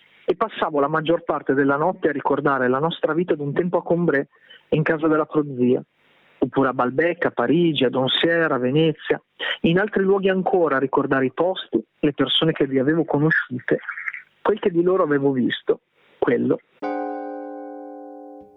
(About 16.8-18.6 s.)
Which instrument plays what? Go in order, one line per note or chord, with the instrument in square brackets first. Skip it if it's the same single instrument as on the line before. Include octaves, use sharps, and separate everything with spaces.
[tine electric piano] D4 G#4 C5 F#5 G5